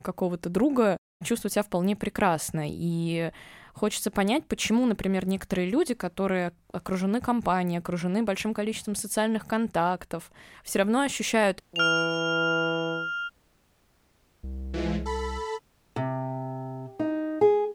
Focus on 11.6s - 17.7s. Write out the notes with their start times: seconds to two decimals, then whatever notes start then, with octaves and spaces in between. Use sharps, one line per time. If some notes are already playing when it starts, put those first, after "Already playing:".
11.76 E3 F6 F7
14.43 C2
14.74 E3 F3 G#3
15.06 A4 B5
15.96 C3
16.99 D#4
17.41 G#4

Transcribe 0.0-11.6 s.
какого-то друга, чувствовать себя вполне прекрасно. И хочется понять, почему, например, некоторые люди, которые окружены компанией, окружены большим количеством социальных контактов, все равно ощущают